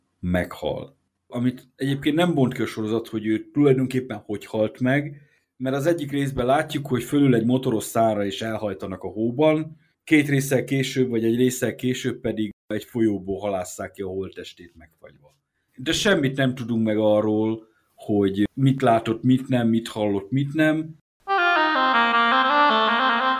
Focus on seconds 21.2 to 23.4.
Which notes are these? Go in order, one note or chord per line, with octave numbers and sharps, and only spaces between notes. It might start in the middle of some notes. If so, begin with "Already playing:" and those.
G4
F4
D#4
C4
A#3
A#3
C4
C4
D4
A3
A#3
C4
A#3
C4